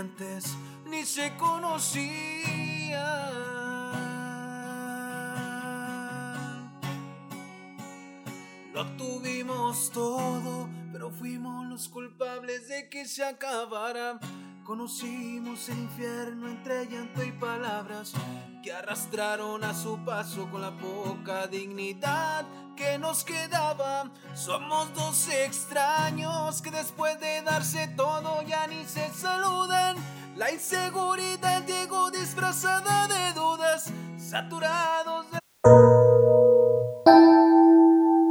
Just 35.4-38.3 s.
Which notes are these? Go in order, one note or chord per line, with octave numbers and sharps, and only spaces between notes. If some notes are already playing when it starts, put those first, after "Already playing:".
A#2 A#4 B4 D#5
E4 G5 A5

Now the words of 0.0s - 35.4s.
antes ni se conocían. Lo tuvimos todo, pero fuimos los culpables de que se acabara. Conocimos el infierno entre llanto y palabras que arrastraron a su paso con la poca dignidad que nos quedaba. Somos dos extraños que después de darse todo ya ni se saludan. La inseguridad llegó disfrazada de dudas, saturados de